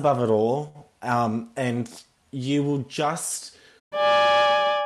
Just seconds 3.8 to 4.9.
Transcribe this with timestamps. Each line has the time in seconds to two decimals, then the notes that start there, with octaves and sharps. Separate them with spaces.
3.96 D5 G#5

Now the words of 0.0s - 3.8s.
above it all, um, and you will just